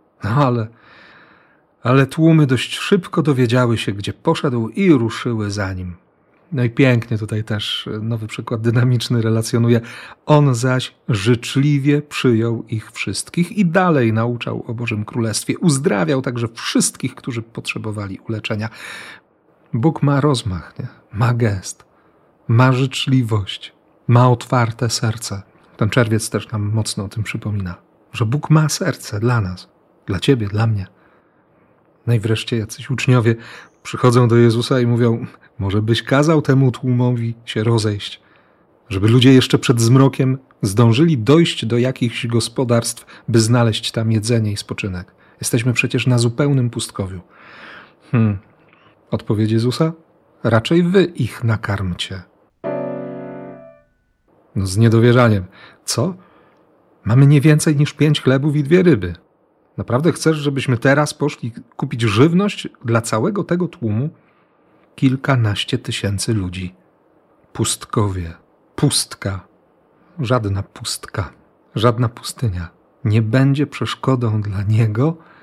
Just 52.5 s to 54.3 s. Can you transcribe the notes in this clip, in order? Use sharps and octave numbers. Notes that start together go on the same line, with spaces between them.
C#3 F#3 B3 D4 D5 E5